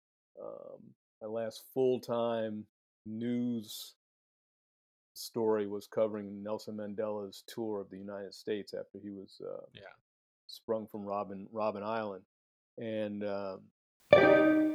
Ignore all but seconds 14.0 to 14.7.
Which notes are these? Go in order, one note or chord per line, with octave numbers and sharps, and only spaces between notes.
D5
G4
D#4